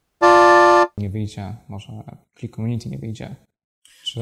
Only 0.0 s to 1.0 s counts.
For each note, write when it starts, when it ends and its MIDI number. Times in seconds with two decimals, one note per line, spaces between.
0.22 0.83 65
0.22 0.83 74
0.22 0.83 81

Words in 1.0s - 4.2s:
nie wyjdzie, może Click Community nie wyjdzie. Co,